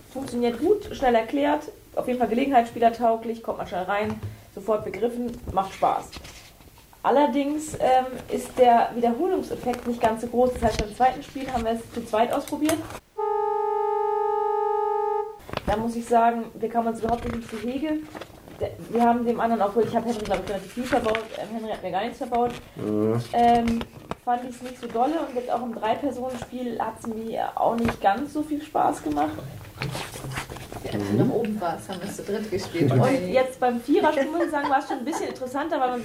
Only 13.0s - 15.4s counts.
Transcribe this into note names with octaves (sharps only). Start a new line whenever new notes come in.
G#4 A4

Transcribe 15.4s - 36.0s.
Da muss ich sagen, wir kamen uns überhaupt nicht ins Gehege. Wir haben dem anderen, obwohl ich habe Henry, glaube ich, relativ viel verbaut, ähm, Henry hat mir gar nichts verbaut, ähm, fand ich es nicht so dolle. Und jetzt auch im Drei-Personen-Spiel hat es mir auch nicht ganz so viel Spaß gemacht. Als du noch oben warst, haben wir es zu dritt gespielt. Und jetzt beim Viererspiel muss ich sagen, war es schon ein bisschen interessanter, weil man